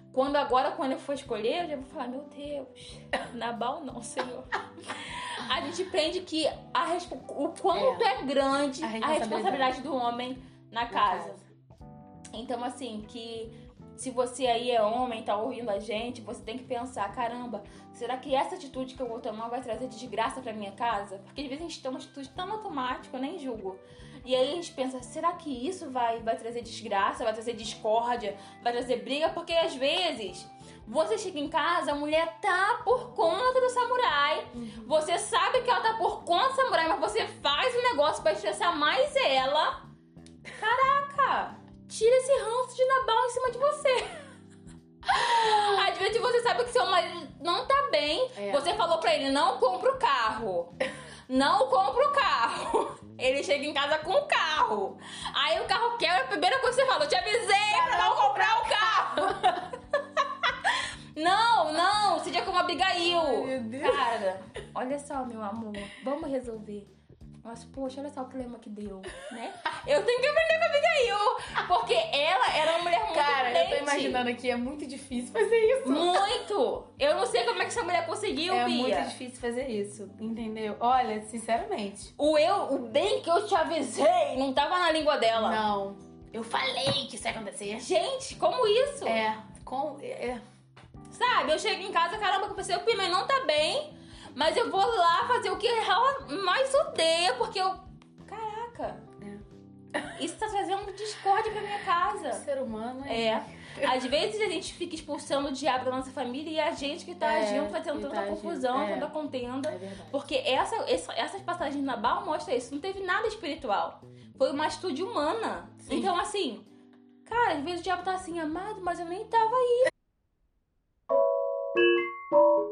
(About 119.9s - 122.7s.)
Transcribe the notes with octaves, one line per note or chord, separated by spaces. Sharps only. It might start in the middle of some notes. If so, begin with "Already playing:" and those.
B4 C#5 E5 B5 C#6
F4 A#4 C#6 G#6 E7 F#7
C#6 C7
E4 D5 A#5 B5 C#6
G#4